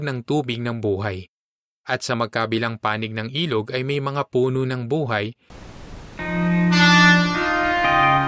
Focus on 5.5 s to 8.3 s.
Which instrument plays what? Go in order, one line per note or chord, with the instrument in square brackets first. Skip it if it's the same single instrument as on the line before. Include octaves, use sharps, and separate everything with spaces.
[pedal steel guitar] F3 D#4
[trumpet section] D4
[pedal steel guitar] D#4 [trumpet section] F4
[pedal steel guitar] C#3 D#5 G5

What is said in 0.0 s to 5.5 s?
ng tubig ng buhay at sa magkabilang panig ng ilog ay may mga puno ng buhay